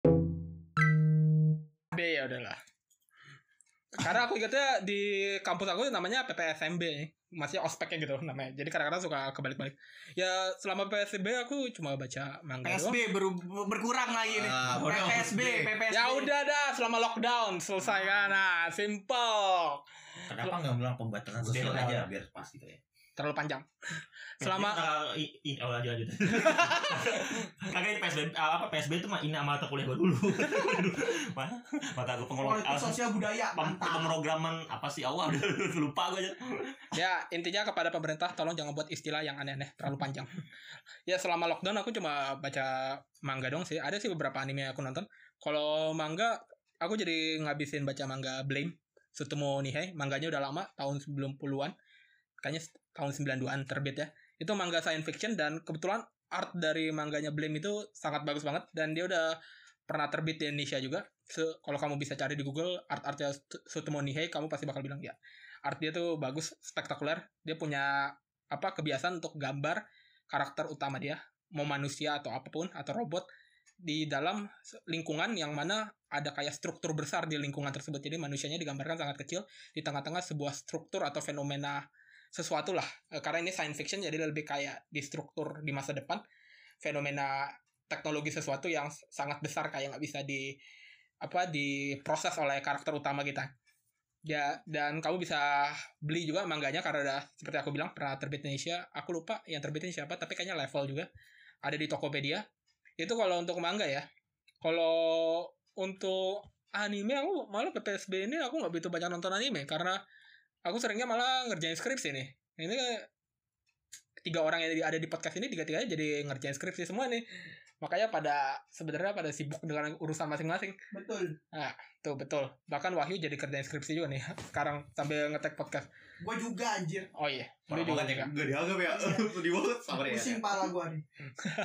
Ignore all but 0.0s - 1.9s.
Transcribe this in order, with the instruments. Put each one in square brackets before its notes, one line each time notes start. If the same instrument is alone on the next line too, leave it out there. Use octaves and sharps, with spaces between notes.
[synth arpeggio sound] F2 C#3 E3
[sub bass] D#3 [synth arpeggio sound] E6 G6 B6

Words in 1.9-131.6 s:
PPSB ya udahlah. Karena aku ingatnya di kampus aku namanya PPSMB masih ospeknya gitu namanya. Jadi kadang-kadang suka kebalik-balik. Ya selama PPSB aku cuma baca manga doang. PSB ber- berkurang lagi nih. Ah, PSB, PPSB. Ya udah dah selama lockdown selesai kan. Nah, simple. Kenapa nggak bilang pembatasan sosial aja biar pas gitu ya? Terlalu panjang. Selama Nah, i- i- oh lanjut lanjut. Kagak ini PSB ah, apa PSB itu mah ini mata kuliah gue dulu. Mana? mata gue pengolong Politik sosial budaya pem- mantap. pemrograman apa sih awal lupa gue aja. ya intinya kepada pemerintah tolong jangan buat istilah yang aneh-aneh terlalu panjang. ya selama lockdown aku cuma baca manga dong sih. Ada sih beberapa anime yang aku nonton. Kalau manga aku jadi ngabisin baca manga Blame Sutomo Nihei. Mangganya udah lama tahun 90-an. Kayaknya tahun 92-an terbit ya. Itu manga science fiction dan kebetulan art dari mangganya Blame itu sangat bagus banget dan dia udah pernah terbit di Indonesia juga. Se- kalau kamu bisa cari di Google art-artnya Sut- Sutomo Nihei, kamu pasti bakal bilang ya art dia tuh bagus spektakuler dia punya apa kebiasaan untuk gambar karakter utama dia mau manusia atau apa pun atau robot di dalam lingkungan yang mana ada kayak struktur besar di lingkungan tersebut jadi manusianya digambarkan sangat kecil di tengah-tengah sebuah struktur atau fenomena sesuatu lah Eh, karena ini science fiction jadi lebih kayak di struktur di masa depan fenomena teknologi sesuatu yang sangat besar kayak nggak bisa di apa diproses oleh karakter utama kita Ya, dan kamu bisa beli juga mangganya karena udah seperti aku bilang pernah terbit Indonesia. Aku lupa yang terbitin siapa, tapi kayaknya level juga. Ada di Tokopedia. Itu kalau untuk manga ya. Kalau untuk anime aku malah PPSB ini aku nggak begitu banyak nonton anime karena aku seringnya malah ngerjain skripsi nih. Ini tiga orang yang ada di podcast ini tiga-tiganya jadi ngerjain skripsi semua nih. Makanya pada sebenarnya pada sibuk dengan urusan masing-masing. Betul. Tuh betul. Bahkan Wahyu jadi kerjain skripsi juga nih sekarang sambil ngetek podcast. Gue juga anjir. Oh iya. Lu juga banget ya, juga. gak dianggap ya. Sedih banget. Sabar ya. Pusing pala gue nih.